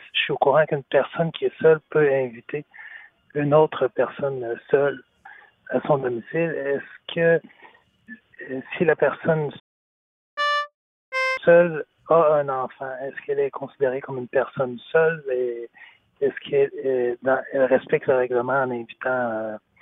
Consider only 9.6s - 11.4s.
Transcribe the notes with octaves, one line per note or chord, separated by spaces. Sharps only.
D5
C5